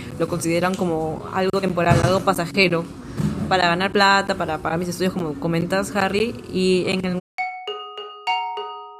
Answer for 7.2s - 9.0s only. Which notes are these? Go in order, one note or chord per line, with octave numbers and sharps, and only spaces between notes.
F#5
G#4
G#4
F#5 A#5
G#4